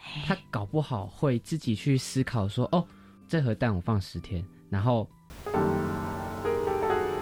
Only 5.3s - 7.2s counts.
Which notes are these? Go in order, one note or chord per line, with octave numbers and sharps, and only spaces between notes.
G#4
F#1 F#2 D#3 G3 G4 A4
G#4 A#4
G4 A4
A4
F#4 G#4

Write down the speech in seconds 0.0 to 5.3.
它搞不好会自己去思考说，哦，这盒蛋我放十天，然后